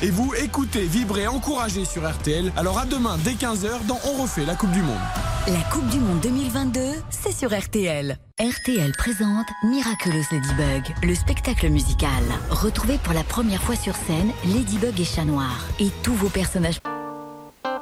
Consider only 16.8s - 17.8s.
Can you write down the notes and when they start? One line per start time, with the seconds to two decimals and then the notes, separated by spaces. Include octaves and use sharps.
16.85 D3 A#3 D4 D5
17.65 C4 D4 C5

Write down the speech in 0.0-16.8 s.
Et vous, écoutez, vibrez, encouragez sur RTL. Alors à demain, dès 15h, dans On refait la Coupe du Monde. La Coupe du Monde 2022, c'est sur RTL. RTL présente Miraculous Ladybug, le spectacle musical. Retrouvez pour la première fois sur scène Ladybug et Chat Noir et tous vos personnages